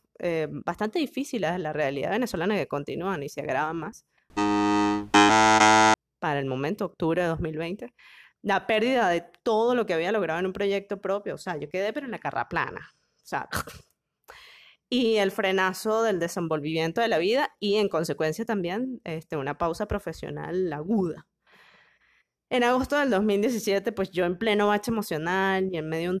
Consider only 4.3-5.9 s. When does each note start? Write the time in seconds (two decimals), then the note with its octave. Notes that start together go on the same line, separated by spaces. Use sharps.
4.37 G#2
5.14 G#2
5.30 A2
5.60 A2